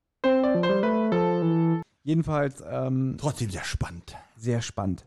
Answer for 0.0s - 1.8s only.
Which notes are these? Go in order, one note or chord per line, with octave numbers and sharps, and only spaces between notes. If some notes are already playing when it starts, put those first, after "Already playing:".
C4 C5
D5
F3
C5
G3
A3 B4
F3 A4
E3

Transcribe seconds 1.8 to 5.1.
Jedenfalls ähm, Trotzdem sehr spannend. sehr spannend.